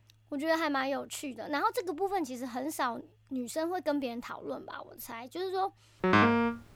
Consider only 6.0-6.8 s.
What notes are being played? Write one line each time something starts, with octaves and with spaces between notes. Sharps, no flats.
F#3
G#2
A#3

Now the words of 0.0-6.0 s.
我觉得还蛮有趣的。然后这个部分其实很少女生会跟别人讨论吧，我猜就是说